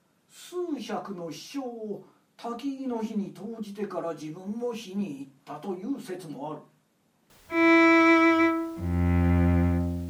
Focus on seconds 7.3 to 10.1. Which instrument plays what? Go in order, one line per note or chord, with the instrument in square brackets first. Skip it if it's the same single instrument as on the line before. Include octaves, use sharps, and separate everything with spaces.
[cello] E4
F2